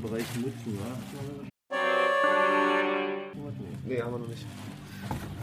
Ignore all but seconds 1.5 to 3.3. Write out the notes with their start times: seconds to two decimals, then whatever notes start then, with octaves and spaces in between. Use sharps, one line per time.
1.72 G2 F#3 C4 C#5 D5
2.24 D3 F#3 G3 D4